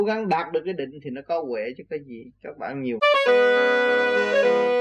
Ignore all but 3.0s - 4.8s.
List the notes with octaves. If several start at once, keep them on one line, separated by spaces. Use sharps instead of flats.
D5
C#5
G#3 B3 B4
C#4
G#2
G#3
C#5
F3 B3 B4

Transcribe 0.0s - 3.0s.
gắng đạt được cái định thì nó có huệ chứ cái gì. Các bạn nhiều